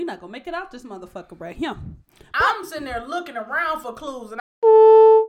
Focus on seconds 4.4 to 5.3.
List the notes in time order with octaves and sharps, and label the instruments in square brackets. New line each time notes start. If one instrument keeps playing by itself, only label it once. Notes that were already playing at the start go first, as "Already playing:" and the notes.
[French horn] A4